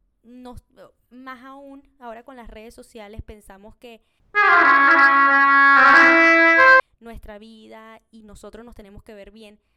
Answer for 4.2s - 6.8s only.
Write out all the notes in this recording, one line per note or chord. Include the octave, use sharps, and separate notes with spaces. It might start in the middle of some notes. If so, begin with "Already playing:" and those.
G#4
G4
F4
E4
C#4
E4
C#4
C#4
C4
C#4
E4
C5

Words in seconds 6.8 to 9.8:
nuestra vida y nosotros nos tenemos que ver bien